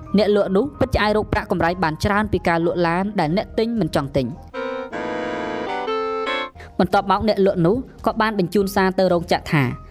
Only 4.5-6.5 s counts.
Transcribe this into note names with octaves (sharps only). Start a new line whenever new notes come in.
B3 C4 A#4
F2 A2 E3 A#3 D#4 B4
F#3 B3 D4 G4 B4
C4 A4
C4 D4 F4 A4 C5 C#5